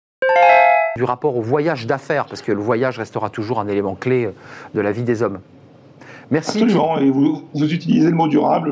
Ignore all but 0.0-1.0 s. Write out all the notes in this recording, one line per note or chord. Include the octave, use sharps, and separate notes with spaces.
C5
A5
F5
G#5
E5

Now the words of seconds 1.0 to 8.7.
du rapport au voyage d'affaires, parce que le voyage restera toujours un élément clé de la vie des hommes. Merci. Absolument. Et vous, vous, utilisez le mot durable.